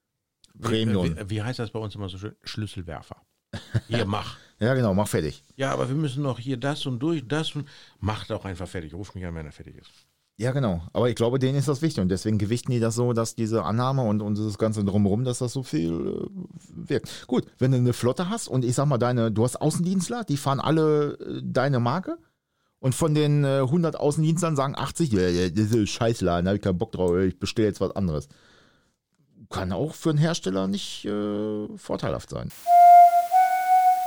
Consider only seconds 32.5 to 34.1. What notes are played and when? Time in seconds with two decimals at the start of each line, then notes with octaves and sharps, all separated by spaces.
32.67 F5
33.33 F#5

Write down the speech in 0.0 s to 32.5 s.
Premium. Wie, wie heißt das bei uns immer so schön? Schlüsselwerfer. Hier, mach. Ja, genau, mach fertig. Ja, aber wir müssen noch hier das und durch, das und. Mach doch einfach fertig. Ruf mich an, wenn er fertig ist. Ja, genau. Aber ich glaube, denen ist das wichtig und deswegen gewichten die das so, dass diese Annahme und, und das Ganze drumherum, dass das so viel äh, wirkt. Gut, wenn du eine Flotte hast und ich sag mal, deine, du hast Außendienstler, die fahren alle äh, deine Marke und von den äh, 100 Außendienstlern sagen 80, ja, ja, das ist Scheißladen, da hab ich keinen Bock drauf, ich bestelle jetzt was anderes. Kann auch für einen Hersteller nicht äh, vorteilhaft sein.